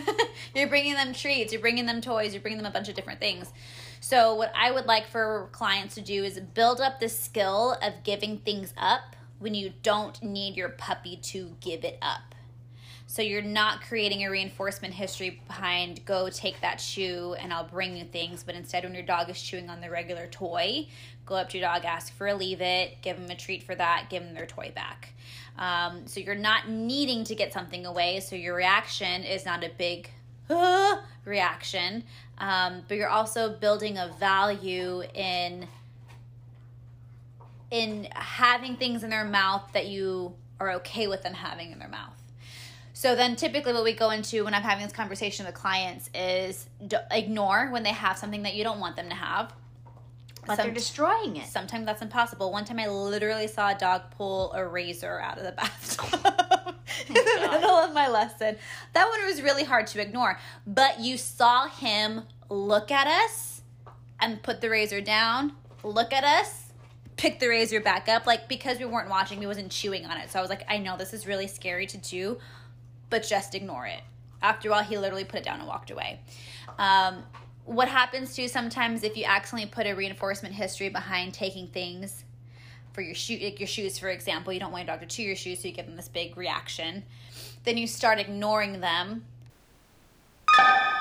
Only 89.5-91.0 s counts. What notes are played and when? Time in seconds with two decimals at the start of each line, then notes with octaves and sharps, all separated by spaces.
90.48 D#6
90.53 A6
90.59 G5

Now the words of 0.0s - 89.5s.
you're bringing them treats, you're bringing them toys, you're bringing them a bunch of different things. So, what I would like for clients to do is build up the skill of giving things up when you don't need your puppy to give it up. So you're not creating a reinforcement history behind go take that shoe and I'll bring you things, but instead when your dog is chewing on the regular toy, go up to your dog, ask for a leave it, give them a treat for that, give them their toy back. Um, so you're not needing to get something away, so your reaction is not a big "Ah," reaction, um, but you're also building a value in in having things in their mouth that you are okay with them having in their mouth. So then typically what we go into when I'm having this conversation with clients is d- ignore when they have something that you don't want them to have. but some- they're destroying it. Sometimes that's impossible. One time I literally saw a dog pull a razor out of the bathtub in the oh God. middle of my lesson. That one was really hard to ignore. But you saw him look at us and put the razor down, look at us, pick the razor back up. Like because we weren't watching, he wasn't chewing on it. So I was like, I know this is really scary to do, but just ignore it. After all, he literally put it down and walked away. Um, what happens too sometimes if you accidentally put a reinforcement history behind taking things for your shoe, like your shoes, for example, you don't want your dog to chew your shoes, so you give them this big reaction. Then you start ignoring them.